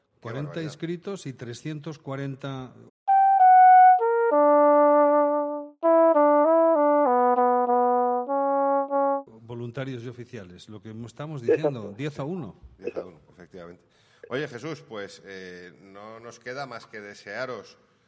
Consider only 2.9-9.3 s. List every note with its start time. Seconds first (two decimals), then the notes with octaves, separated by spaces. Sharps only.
3.08 G5
3.39 F#5
4.01 A#4
4.32 D4
5.83 E4
6.15 D4
6.45 E4
6.76 D4
7.06 B3
7.37 B3
7.68 B3
8.29 C#4
8.90 C#4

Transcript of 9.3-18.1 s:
voluntarios y oficiales. Lo que estamos diciendo, 10 a 1. 10 a 1, efectivamente. Oye, Jesús, pues eh, no nos queda más que desearos